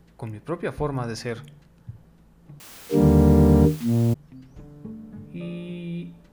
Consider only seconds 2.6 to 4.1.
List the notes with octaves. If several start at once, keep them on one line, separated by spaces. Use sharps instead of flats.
D#2 D3 G3 A#3
A#2